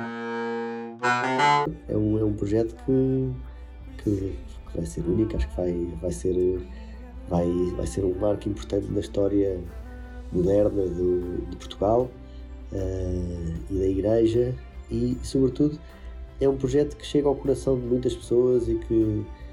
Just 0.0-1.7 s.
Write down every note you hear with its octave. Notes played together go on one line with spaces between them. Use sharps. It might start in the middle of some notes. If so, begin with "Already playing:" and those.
Already playing: A#2
B2
C3
D2 D3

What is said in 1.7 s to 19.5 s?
é um, é um projeto que, que, que, vai ser único, acho que vai, vai, ser, vai, vai ser um marco importante na história moderna do, de Portugal uh, e da Igreja e, sobretudo, é um projeto que chega ao coração de muitas pessoas e que,